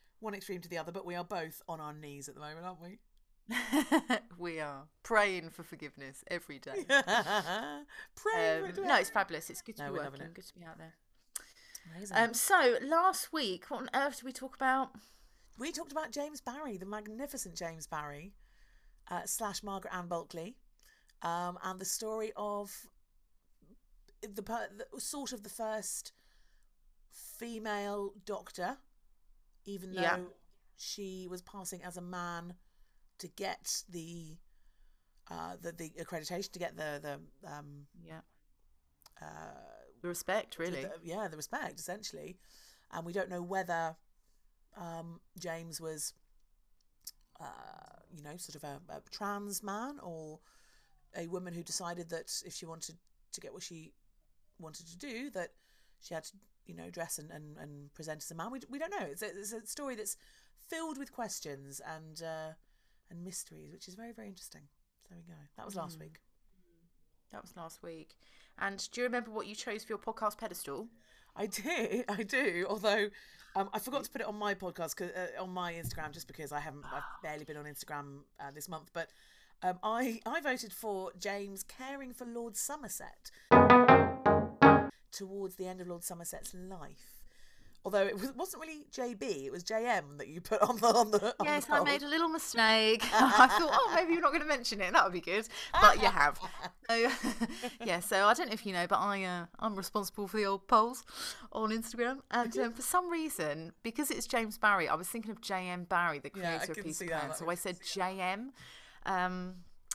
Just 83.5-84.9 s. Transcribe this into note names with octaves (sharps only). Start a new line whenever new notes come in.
F#2 D#3 G#3 B3
B3
F#2 D#3 G#3 C4
F#2 D#3 G#3
F#2 D#3 G#3 C#4